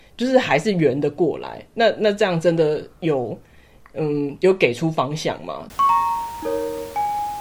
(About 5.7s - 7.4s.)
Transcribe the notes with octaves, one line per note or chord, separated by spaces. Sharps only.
C#6
A#5
D#4 A#4 C#5
G#5